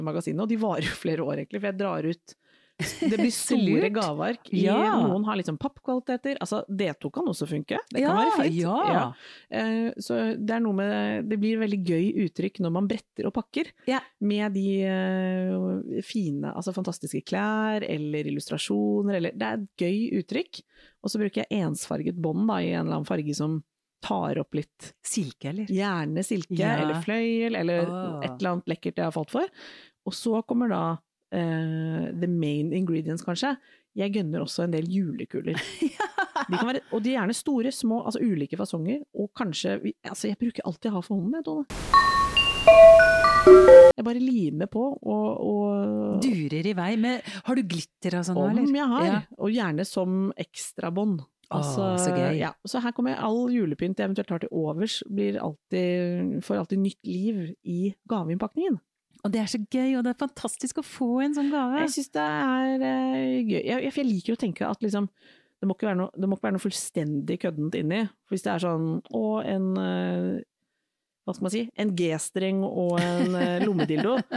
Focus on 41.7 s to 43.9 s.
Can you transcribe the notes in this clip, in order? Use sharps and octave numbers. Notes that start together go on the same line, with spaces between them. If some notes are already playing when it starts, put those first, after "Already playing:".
C#6
F7
E5
F#6
D6
F#4
C5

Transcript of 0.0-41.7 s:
magasinene. Og de varer jo flere år, egentlig, for jeg drar ut det blir store gaveark. Ja. Noen har liksom pappkvaliteter. Altså, D2 kan også funke. Det kan Ja, være fint. ja. Eh, Så det er noe med Det blir veldig gøy uttrykk når man bretter og pakker. Ja. Med de eh, fine, altså fantastiske klær eller illustrasjoner eller Det er et gøy uttrykk. Og så bruker jeg ensfarget bånd da, i en eller annen farge som tar opp litt Silke, eller? Gjerne silke eller fløyel eller oh. et eller annet lekkert jeg har falt for. Og så kommer da eh, the main ingredients, kanskje. Jeg gønner også en del julekuler. De kan være, og de er gjerne store, små, altså ulike fasonger. Og kanskje Altså, jeg bruker alltid ha for hånden, jeg.